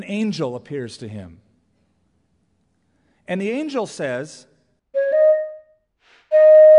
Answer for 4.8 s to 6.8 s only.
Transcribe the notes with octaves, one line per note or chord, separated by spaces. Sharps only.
C#5
D#5
D#5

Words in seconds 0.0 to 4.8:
angel appears to him. And the angel says,